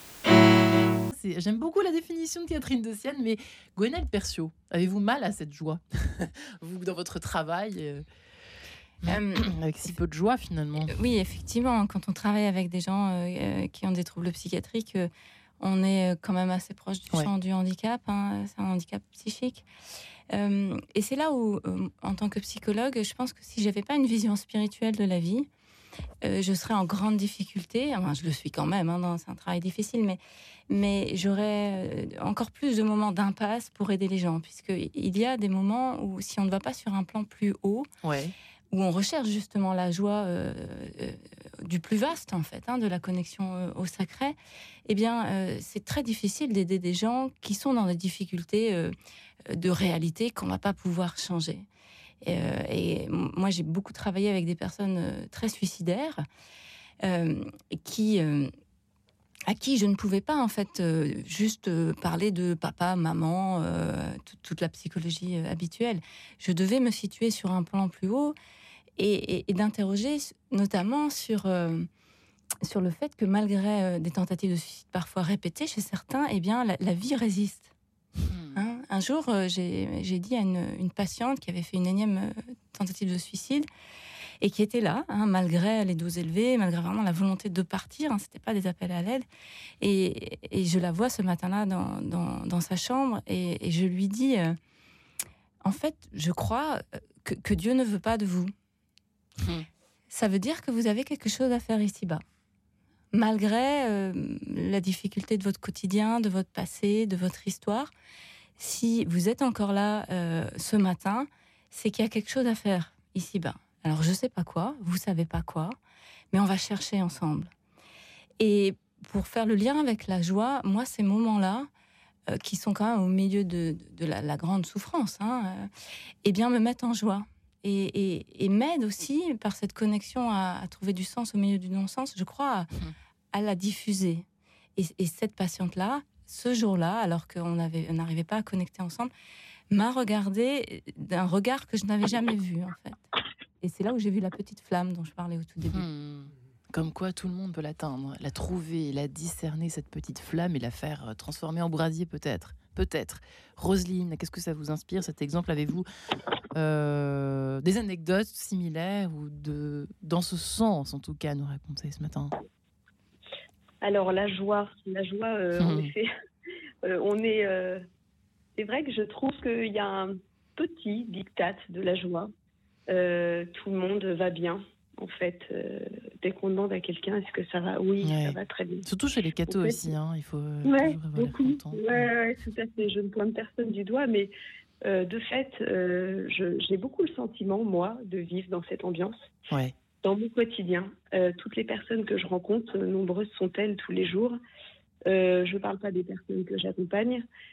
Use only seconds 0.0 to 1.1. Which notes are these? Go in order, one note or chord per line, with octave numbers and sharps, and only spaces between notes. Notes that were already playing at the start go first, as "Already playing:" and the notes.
A2 F#3 E4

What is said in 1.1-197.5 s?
c'est. J'aime beaucoup la définition de Catherine de Sienne, mais Gwenaël Percio, avez-vous mal à cette joie? Vous, dans votre travail euh, avec si peu de joie finalement. Oui, effectivement, quand on travaille avec des gens euh, qui ont des troubles psychiatriques, euh, on est quand même assez proche du champ du handicap. Hein, c'est un handicap psychique. et c'est là où, en tant que psychologue, je pense que si j'avais pas une vision spirituelle de la vie, je serais en grande difficulté. Enfin, je le suis quand même, hein, c'est un travail difficile, mais, mais j'aurais encore plus de moments d'impasse pour aider les gens, puisqu'il y a des moments où si on ne va pas sur un plan plus haut, ouais où on recherche justement la joie euh, euh, du plus vaste en fait, hein, de la connexion euh, au sacré, eh bien c'est très difficile d'aider des gens qui sont dans des difficultés de réalité qu'on va pas pouvoir changer. Et, moi j'ai beaucoup travaillé avec des personnes très suicidaires qui à qui je ne pouvais pas en fait juste parler de papa, maman, toute la psychologie habituelle. Je devais me situer sur un plan plus haut et, d'interroger notamment sur, euh, sur le fait que malgré euh, des tentatives de suicide parfois répétées chez certains, eh bien, la, vie résiste. Hmm. Hein, un jour, euh, j'ai dit à une, une, patiente qui avait fait une énième tentative de suicide et qui était là, hein, malgré les doses élevées, malgré vraiment la volonté de partir, hein, c'était pas des appels à l'aide. Et, et, je la vois ce matin-là dans, dans, dans, sa chambre et, et je lui dis, en fait, je crois que, que Dieu ne veut pas de vous. Hmm. Ça veut dire que vous avez quelque chose à faire ici-bas. Malgré euh, la difficulté de votre quotidien, de votre passé, de votre histoire, si vous êtes encore là euh, ce matin, c'est qu'il y a quelque chose à faire ici-bas. Alors je sais pas quoi, vous savez pas quoi, mais on va chercher ensemble. Et pour faire le lien avec la joie, moi ces moments-là, euh, qui sont quand même au milieu de, la, grande souffrance, hein, eh bien me mettent en joie et, m'aide aussi par cette connexion à, trouver du sens au milieu du non-sens, je crois, à, la diffuser. Et, cette patiente-là, ce jour-là, alors qu'on n'arrivait pas à connecter ensemble, m'a regardé d'un regard que je n'avais jamais vu, en fait. Et c'est là où j'ai vu la petite flamme dont je parlais au tout début. Hmm. Comme quoi tout le monde peut l'atteindre, la trouver, la discerner, cette petite flamme, et la faire transformer en brasier peut-être. Peut-être. Roselyne, qu'est-ce que ça vous inspire cet exemple? Avez-vous euh, des anecdotes similaires ou de, dans ce sens, en tout cas, à nous raconter ce matin? Alors, la joie. La joie, euh, en effet, euh, on est. c'est vrai que je trouve qu'il y a un petit diktat de la joie. Tout le monde va bien en fait, euh, dès qu'on demande à quelqu'un est-ce que ça va, oui, ça va très bien. Surtout chez les cathos aussi, hein, il faut euh, ouais, toujours beaucoup. Ouais, tout à fait. Je ne pointe personne du doigt, mais euh, de fait, j'ai beaucoup le sentiment, moi, de vivre dans cette ambiance. Dans mon quotidien, toutes les personnes que je rencontre, nombreuses sont-elles tous les jours. je ne parle pas des personnes que j'accompagne.